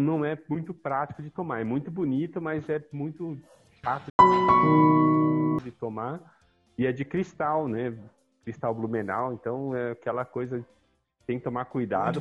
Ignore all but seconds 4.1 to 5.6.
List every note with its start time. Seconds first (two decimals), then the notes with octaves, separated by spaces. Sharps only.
4.19 F#3 B5
4.48 C#6
4.63 D#3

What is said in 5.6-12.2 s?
de tomar. E é de cristal, né? Cristal Blumenau, então é aquela coisa tem que tomar cuidado